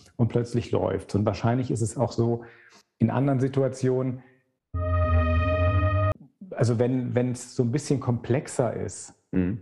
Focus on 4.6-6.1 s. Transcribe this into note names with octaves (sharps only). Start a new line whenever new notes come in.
F2 D#5
E2
F2
F#2
F2
G2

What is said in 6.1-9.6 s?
also wenn wenn es so ein bisschen komplexer ist, mhm.